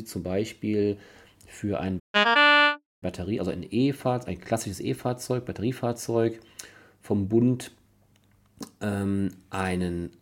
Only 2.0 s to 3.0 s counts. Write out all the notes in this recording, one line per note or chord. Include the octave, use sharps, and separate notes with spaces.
G#3
A#3
D4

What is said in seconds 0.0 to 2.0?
zum Beispiel für ein